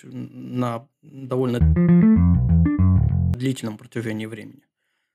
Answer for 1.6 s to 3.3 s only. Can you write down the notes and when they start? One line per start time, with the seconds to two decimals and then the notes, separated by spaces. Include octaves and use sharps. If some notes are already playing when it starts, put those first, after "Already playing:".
1.61 D#2
1.76 F3
1.89 F3
2.03 A3
2.16 F2
2.34 B1
2.49 E2
2.66 D4
2.79 F#2
2.96 D1
3.10 F1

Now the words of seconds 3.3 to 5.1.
длительном протяжении времени?